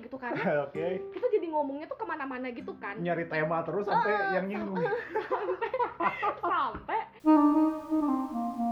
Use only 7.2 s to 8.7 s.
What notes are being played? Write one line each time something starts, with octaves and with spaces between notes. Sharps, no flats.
D#4
D4
D#4
D#4
D4
C4
A#3
A#3